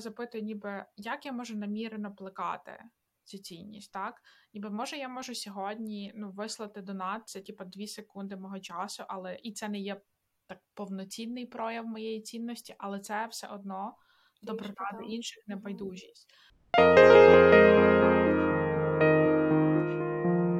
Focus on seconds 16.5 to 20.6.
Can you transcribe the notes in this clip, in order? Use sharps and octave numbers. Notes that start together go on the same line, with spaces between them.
F5
F2 A#4 D#5
G#4 C5
F2
A#4
G#4
F2
G#4 C5
G#3 A#4 D#5
F2
F2
D#4
D#3
D#3
D#3 A#4 D#5
D#3
D#3
F4
F4
F3